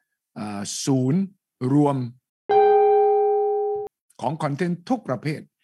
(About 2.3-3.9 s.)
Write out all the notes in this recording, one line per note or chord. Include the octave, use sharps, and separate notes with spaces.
G#4 G5